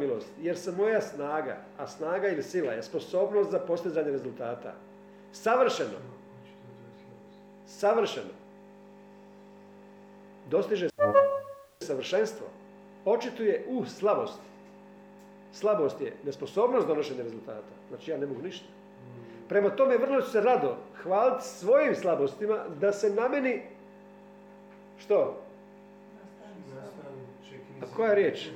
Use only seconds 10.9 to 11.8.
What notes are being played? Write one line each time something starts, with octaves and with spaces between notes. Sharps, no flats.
G#2 D5
C#5